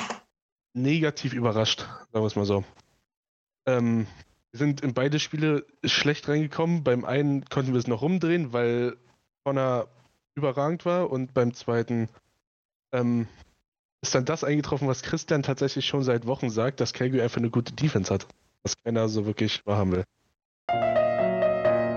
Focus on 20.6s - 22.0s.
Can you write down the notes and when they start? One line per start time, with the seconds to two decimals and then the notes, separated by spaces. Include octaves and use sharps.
20.69 A#2 F5
20.82 E5
20.96 D#5
21.18 F#3 E5
21.42 D#5
21.65 A#2 D#5